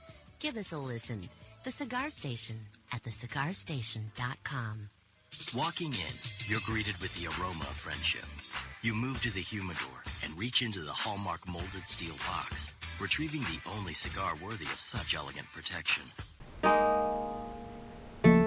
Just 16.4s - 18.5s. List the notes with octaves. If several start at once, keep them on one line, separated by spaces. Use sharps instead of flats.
G#3 A#3 D#4
C#2 F3 A3 A#3 A4